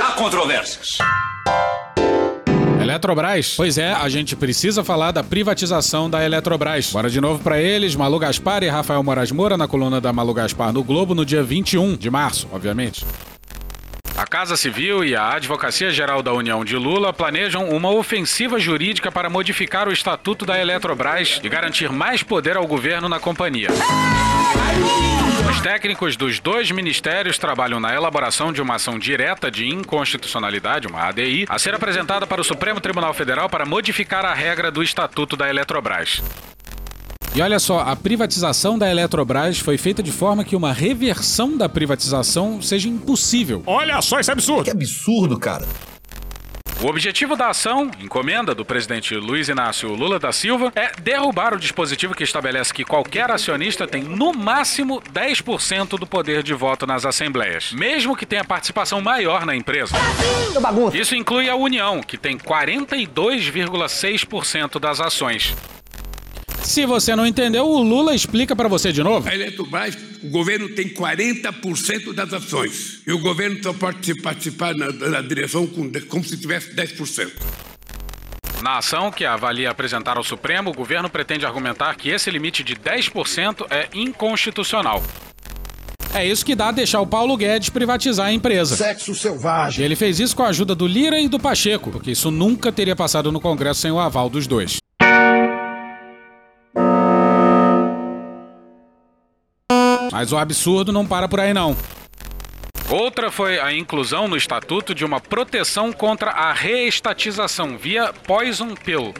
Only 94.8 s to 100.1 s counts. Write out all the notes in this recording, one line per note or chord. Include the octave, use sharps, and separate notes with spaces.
A#3 F#4 A#4 D5 F#5
F2 A#2 F#3 B3
B3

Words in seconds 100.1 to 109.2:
Mas o absurdo não para por aí não. Outra foi a inclusão no estatuto de uma proteção contra a reestatização via poison pill,